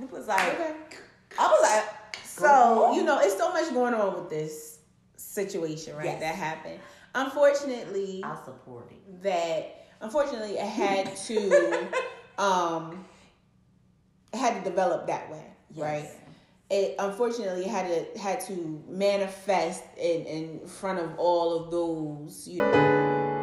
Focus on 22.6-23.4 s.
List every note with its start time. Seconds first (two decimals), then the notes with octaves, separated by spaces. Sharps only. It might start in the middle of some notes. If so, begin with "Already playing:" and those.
Already playing: G#3 C#4 G#4 A4 B4 D5
22.73 D3 G#4 B4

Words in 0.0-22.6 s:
It was like, Okay. I was like, So, you know, it's so much going on with this situation, right? Yes. That happened. Unfortunately, I support it. that unfortunately it had to um it had to develop that way, Yes. right? It unfortunately had to had to manifest in in front of all of those, you